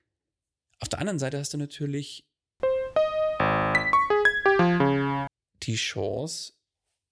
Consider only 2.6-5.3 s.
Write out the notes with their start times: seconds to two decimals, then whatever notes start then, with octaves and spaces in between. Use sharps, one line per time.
2.63 C5
2.96 D#5
3.40 G#1
3.75 B6
3.93 C#6
4.10 G#4
4.25 G#6
4.46 G4
4.59 F3
4.80 C#3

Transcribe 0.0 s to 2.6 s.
Auf der anderen Seite hast du natürlich